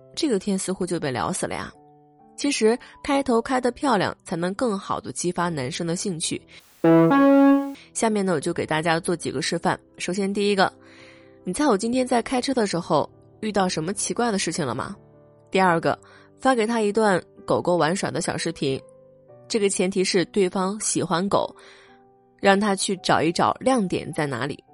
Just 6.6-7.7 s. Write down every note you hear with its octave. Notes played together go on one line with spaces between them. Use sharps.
E3
C#4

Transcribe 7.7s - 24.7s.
下面呢，我就给大家做几个示范。首先，第一个，你猜我今天在开车的时候遇到什么奇怪的事情了吗？第二个，发给他一段狗狗玩耍的小视频，这个前提是对方喜欢狗，让他去找一找亮点在哪里。